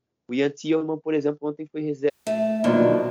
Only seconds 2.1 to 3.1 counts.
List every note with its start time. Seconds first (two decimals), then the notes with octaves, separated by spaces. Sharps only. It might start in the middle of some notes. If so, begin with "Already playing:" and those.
2.27 A3
2.64 B2 D3 D#3 F3 F#3 A#3